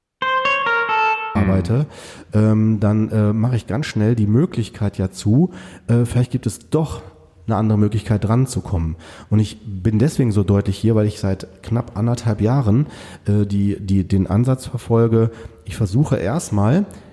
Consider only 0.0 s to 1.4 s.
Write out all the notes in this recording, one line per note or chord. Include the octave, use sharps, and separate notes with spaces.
C5
C#5
A#4
A4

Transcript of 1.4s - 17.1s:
arbeite, ähm, dann äh, mache ich ganz schnell die Möglichkeit ja zu, äh, vielleicht gibt es doch eine andere Möglichkeit dran zu kommen. Und ich bin deswegen so deutlich hier, weil ich seit knapp anderthalb Jahren äh, die, die, den Ansatz verfolge, ich versuche erstmal